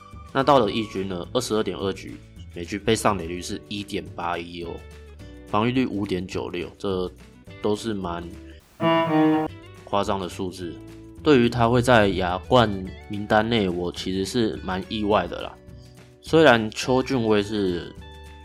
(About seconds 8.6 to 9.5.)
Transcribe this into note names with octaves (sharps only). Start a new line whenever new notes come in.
E3
D#3